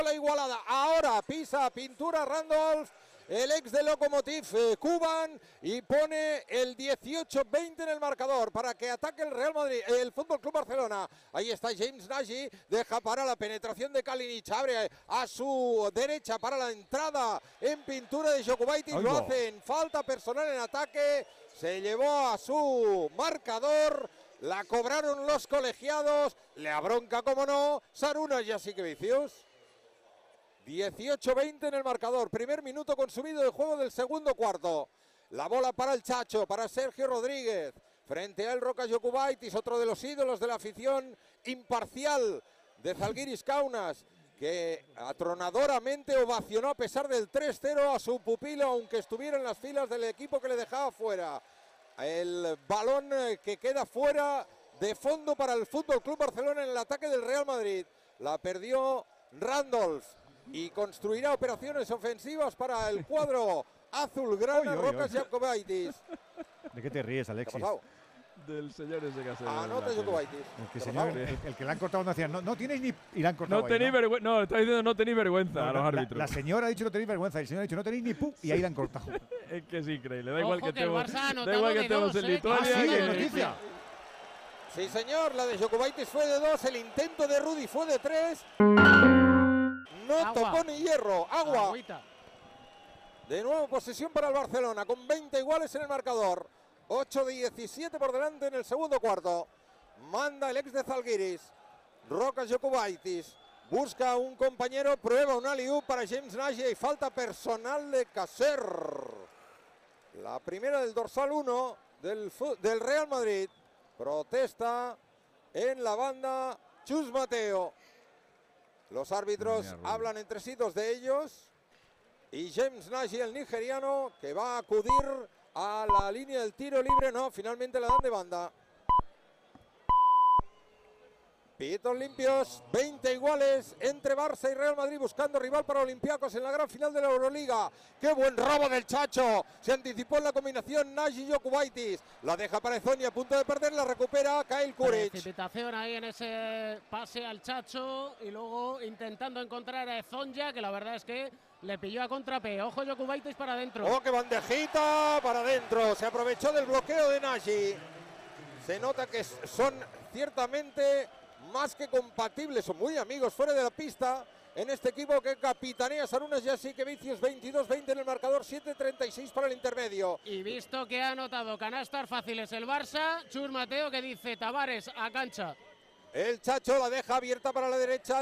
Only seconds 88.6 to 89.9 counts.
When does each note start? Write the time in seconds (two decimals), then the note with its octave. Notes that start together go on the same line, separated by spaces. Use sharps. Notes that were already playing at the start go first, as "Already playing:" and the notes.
Already playing: G#3
88.77 F#2 F6
88.85 F#6
88.93 F6
89.02 C4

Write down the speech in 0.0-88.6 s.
la igualada. Ahora pisa pintura Randolph el ex de Lokomotiv eh, Cuban y pone el 18-20 en el marcador para que ataque el Real Madrid, el Fútbol Club Barcelona. Ahí está James Nagy, deja para la penetración de Kalinic, abre a su derecha para la entrada en pintura de Jokubaitis, lo hacen falta personal en ataque, se llevó a su marcador. La cobraron los colegiados, le abronca como no, Sarunas ya sí que vicios. 18-20 en el marcador. Primer minuto consumido del juego del segundo cuarto. La bola para el Chacho, para Sergio Rodríguez. Frente a el Roca Jokubaitis, otro de los ídolos de la afición imparcial de Zalgiris Kaunas, que atronadoramente ovacionó a pesar del 3-0 a su pupilo, aunque estuviera en las filas del equipo que le dejaba fuera. El balón que queda fuera de fondo para el Fútbol Club Barcelona en el ataque del Real Madrid. La perdió Randolph y construirá operaciones ofensivas para el cuadro azulgrana Rocas Jacobaitis. ¿De qué te ríes, Alexis? Del señor ese que hace. Anota. El que, señor, el, el que le han cortado no decía, no, no tienes ni. Y le han cortado. No tenéis ¿no? vergüenza. No, está diciendo no tenéis vergüenza No, a la- los la- árbitros. La, señora ha dicho no tenéis vergüenza el señor ha dicho no tenéis ni pu y ahí le han cortado. es que es increíble. Da igual Ojo que, que el estemos, da igual que estemos en ¿eh? Lituania. Ah, sí, que- en noticia. Sí, señor, la de Jokubaitis fue de dos, el intento de Rudy fue de tres,